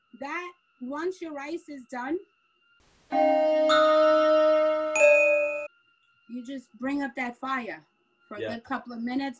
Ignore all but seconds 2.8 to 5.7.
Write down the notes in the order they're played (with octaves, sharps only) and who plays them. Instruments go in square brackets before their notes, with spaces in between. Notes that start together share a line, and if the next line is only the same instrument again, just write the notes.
[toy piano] C#4 F5 G5 [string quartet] D#4
[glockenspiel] D#6 E6 F#6
[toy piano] D5 A5 [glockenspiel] D#7 E7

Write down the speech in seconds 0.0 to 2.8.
That once your rice is done,